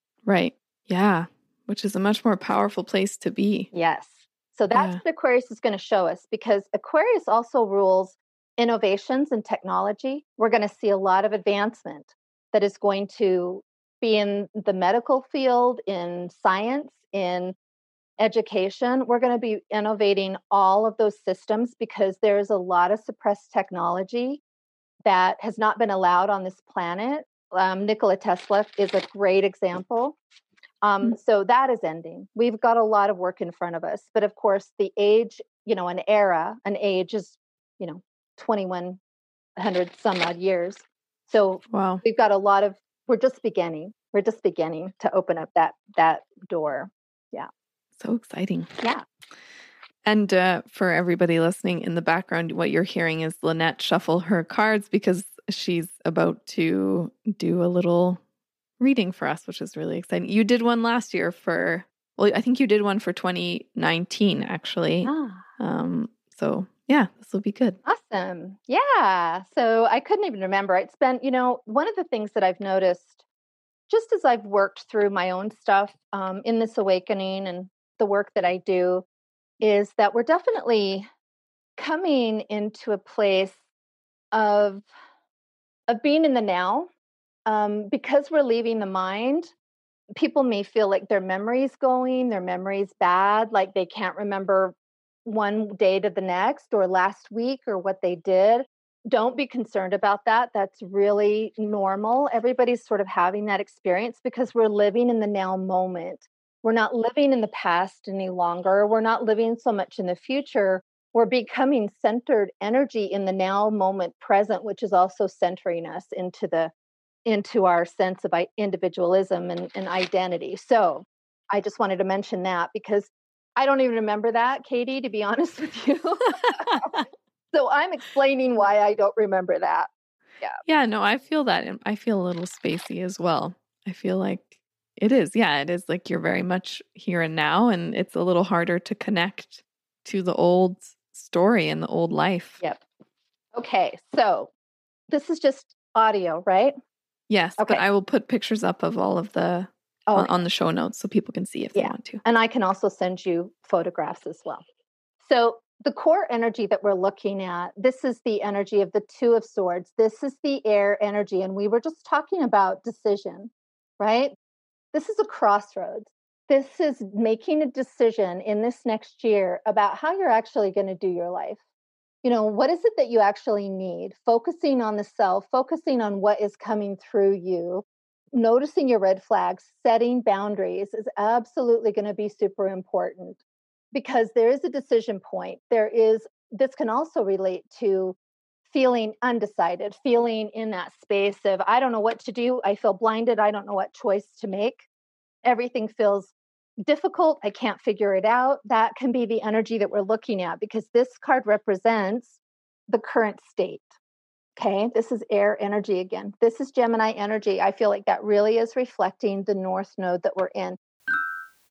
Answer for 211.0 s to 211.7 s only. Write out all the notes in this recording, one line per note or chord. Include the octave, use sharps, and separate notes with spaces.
E6 F#6 G6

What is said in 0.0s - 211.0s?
Right. Yeah. Which is a much more powerful place to be. Yes. So that's yeah. what Aquarius is going to show us because Aquarius also rules innovations and technology. We're going to see a lot of advancement that is going to be in the medical field, in science, in education, we're going to be innovating all of those systems because there's a lot of suppressed technology that has not been allowed on this planet. Um, Nikola Tesla is a great example. Um, mm. so that is ending. We've got a lot of work in front of us. But of course, the age, you know, an era, an age is, you know, 2100 some odd years. So wow. we've got a lot of, we're just beginning. We're just beginning to open up that that door. Yeah. So exciting. Yeah. And uh, for everybody listening in the background, what you're hearing is Lynette shuffle her cards because she's about to do a little reading for us, which is really exciting. You did one last year for, well, I think you did one for 2019, actually. Ah. Um, so yeah, this will be good. Awesome. Yeah. So I couldn't even remember. It's been, you know, one of the things that I've noticed just as I've worked through my own stuff um, in this awakening and the work that I do is that we're definitely coming into a place of of being in the now um, because we're leaving the mind people may feel like their memory's going their memory's bad like they can't remember one day to the next or last week or what they did. Don't be concerned about that that's really normal. Everybody's sort of having that experience because we're living in the now moment we're not living in the past any longer. We're not living so much in the future. We're becoming centered energy in the now moment present, which is also centering us into the into our sense of individualism and, and identity. So I just wanted to mention that because I don't even remember that, Katie, to be honest with you. so I'm explaining why I don't remember that. Yeah. Yeah, no, I feel that. I feel a little spacey as well. I feel like it is. Yeah, it is like you're very much here and now, and it's a little harder to connect to the old story and the old life. Yep. Okay, so this is just audio, right? Yes, okay. but I will put pictures up of all of the oh, okay. on the show notes so people can see if yeah. they want to. And I can also send you photographs as well. So the core energy that we're looking at, this is the energy of the Two of Swords. This is the air energy. And we were just talking about decision, right? This is a crossroads. This is making a decision in this next year about how you're actually going to do your life. You know, what is it that you actually need? Focusing on the self, focusing on what is coming through you, noticing your red flags, setting boundaries is absolutely going to be super important because there is a decision point. There is, this can also relate to feeling undecided, feeling in that space of, I don't know what to do. I feel blinded. I don't know what choice to make. Everything feels difficult. I can't figure it out. That can be the energy that we're looking at because this card represents the current state. Okay, this is air energy again. This is Gemini energy. I feel like that really is reflecting the North Node that we're in.